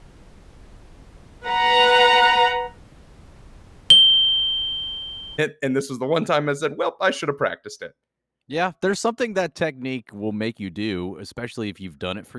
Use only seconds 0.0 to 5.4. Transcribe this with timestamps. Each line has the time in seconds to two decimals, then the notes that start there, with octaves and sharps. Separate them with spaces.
1.45 B4 F#5 A#5
3.90 G7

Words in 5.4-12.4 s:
it. And this was the one time I said, well, I should have practiced it. Yeah, there's something that technique will make you do, especially if you've done it for